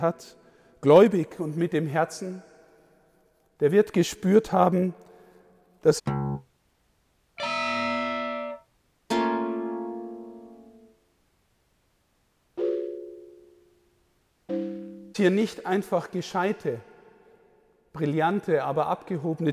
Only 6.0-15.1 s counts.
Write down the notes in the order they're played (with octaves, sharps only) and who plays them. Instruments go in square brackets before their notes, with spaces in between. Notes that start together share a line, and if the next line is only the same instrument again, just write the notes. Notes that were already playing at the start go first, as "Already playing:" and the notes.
[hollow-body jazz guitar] C#2
[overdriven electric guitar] D5 A#5 [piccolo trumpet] E5
[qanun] A3 A#3 C#4 F4
[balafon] F4 F#4 G#4 B4 C#5
G3 D4 E4 C5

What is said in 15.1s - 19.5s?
hier nicht einfach gescheite, brillante, aber abgehobene